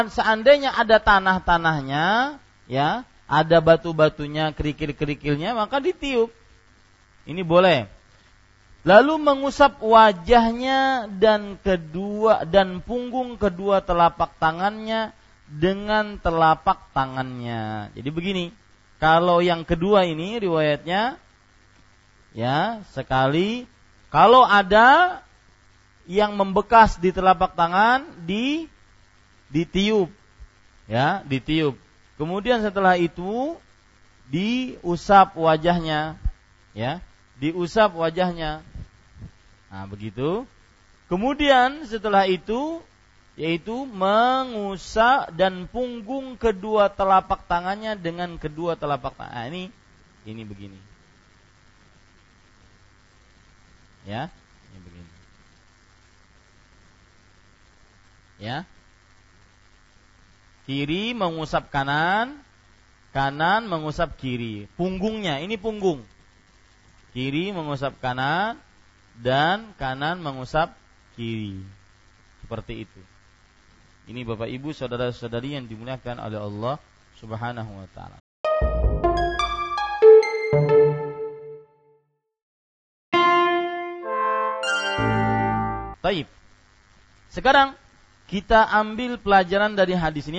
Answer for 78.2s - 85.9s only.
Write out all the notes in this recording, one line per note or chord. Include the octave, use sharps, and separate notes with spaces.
D#5
A#1
G#1
F4
G#6
D6
G#5
A4
C7
D3
A4
F4
A3 C5
G3 D4 G4 F6 G6
A1